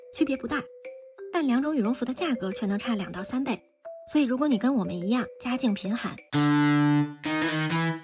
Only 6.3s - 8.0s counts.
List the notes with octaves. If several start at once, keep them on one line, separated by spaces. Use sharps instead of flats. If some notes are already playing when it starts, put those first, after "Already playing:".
D3
D#3
E3
D#3
E3